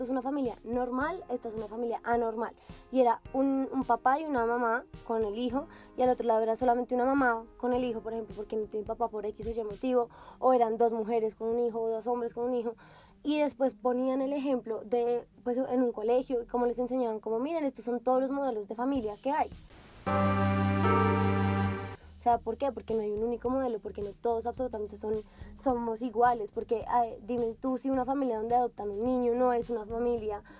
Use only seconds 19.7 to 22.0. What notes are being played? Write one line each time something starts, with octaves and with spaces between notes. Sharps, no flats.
G2 G3 C4 D4
G4 A4 A#4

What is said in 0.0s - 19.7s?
es una familia normal, esta es una familia anormal. Y era un, un papá y una mamá con el hijo y al otro lado era solamente una mamá con el hijo, por ejemplo, porque no tiene papá por X o Y motivo, o eran dos mujeres con un hijo o dos hombres con un hijo. Y después ponían el ejemplo de, pues en un colegio, como les enseñaban, como miren, estos son todos los modelos de familia que hay.